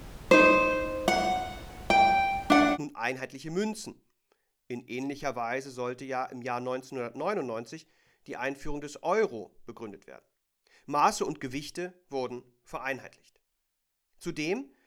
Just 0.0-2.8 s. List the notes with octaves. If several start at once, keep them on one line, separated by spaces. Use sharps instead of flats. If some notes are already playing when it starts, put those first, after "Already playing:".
D#4 C5
F#5
G5
D4 F#5